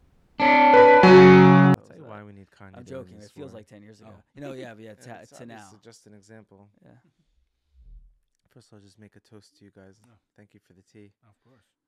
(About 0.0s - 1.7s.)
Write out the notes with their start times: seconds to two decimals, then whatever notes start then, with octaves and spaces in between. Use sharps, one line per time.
0.40 D4 C#5
0.74 B4
1.03 C#3 F#3 G#5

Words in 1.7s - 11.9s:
I'll was tell you that? why we need Kanye. I'm joking. It feels war. like ten years ago. Oh. You know, yeah, but yeah, Yeah, to, it's to now. just an example. Yeah. First, I'll just make a toast to you guys. No. Thank you for the tea. Of course.